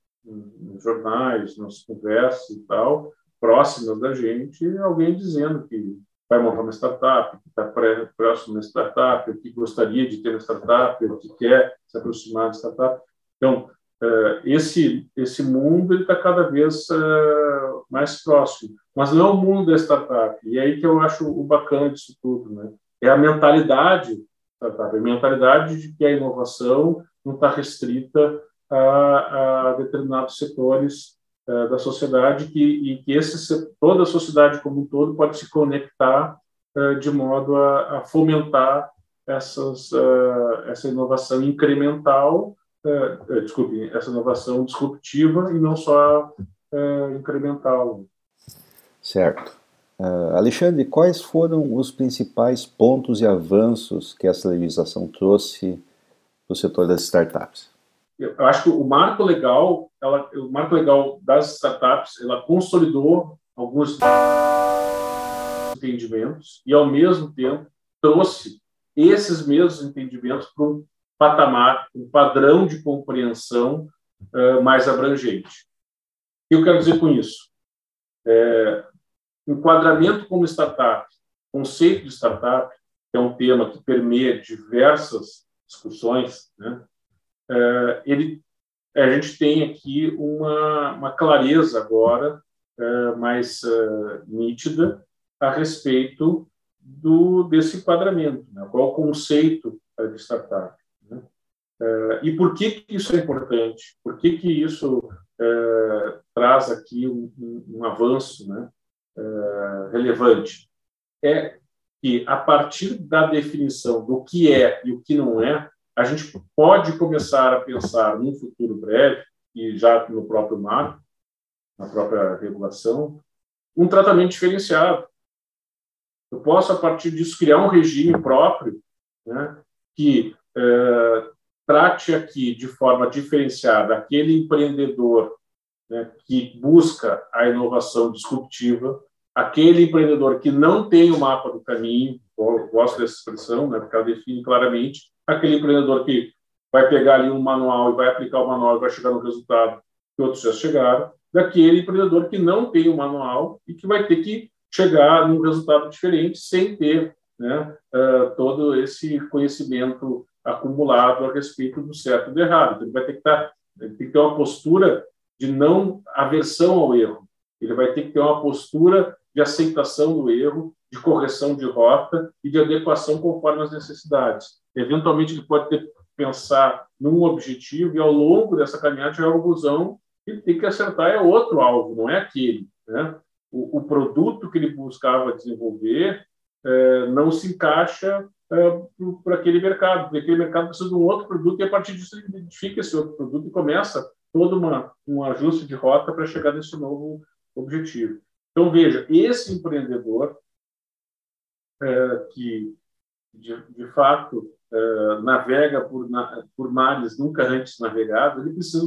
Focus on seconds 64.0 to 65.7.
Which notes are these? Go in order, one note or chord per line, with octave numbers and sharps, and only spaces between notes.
B3 D4